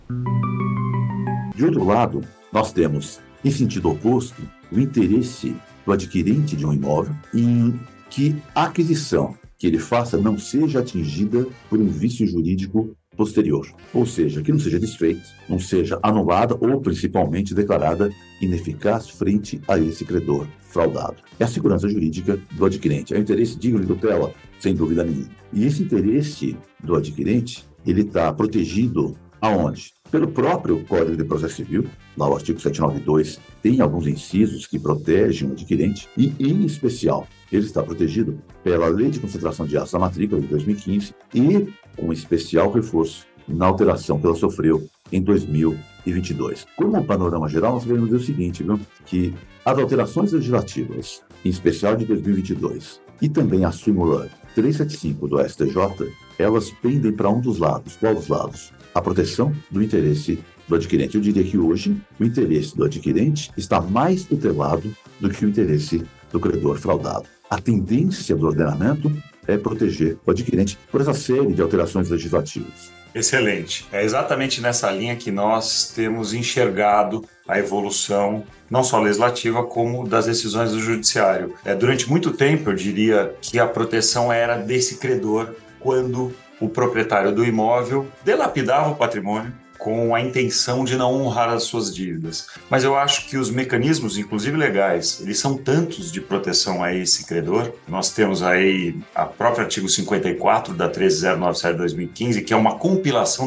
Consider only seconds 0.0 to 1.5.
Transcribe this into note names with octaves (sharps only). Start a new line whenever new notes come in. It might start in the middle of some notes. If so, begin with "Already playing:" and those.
B2
G3 B5
B2 D6
G3 C#6
B2 C6
G3 B5
B2 A#5
G3 G#5